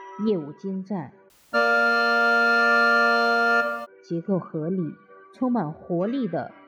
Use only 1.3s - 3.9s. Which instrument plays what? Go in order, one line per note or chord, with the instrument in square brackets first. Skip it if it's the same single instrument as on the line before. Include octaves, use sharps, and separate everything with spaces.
[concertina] A#3 D5 F6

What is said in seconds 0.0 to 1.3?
业务精湛、